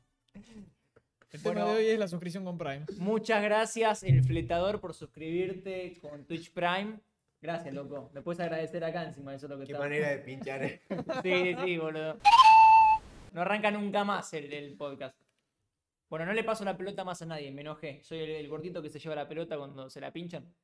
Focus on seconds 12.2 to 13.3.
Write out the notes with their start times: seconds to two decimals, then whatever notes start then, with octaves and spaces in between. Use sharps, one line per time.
12.25 G#5
12.31 A#5
12.37 C6
12.43 A5